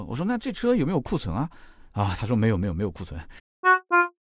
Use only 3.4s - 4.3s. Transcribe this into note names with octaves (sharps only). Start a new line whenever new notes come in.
F#4
F4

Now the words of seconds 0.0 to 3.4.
我说那这车有没有库存啊？啊，他说没有没有没有库存。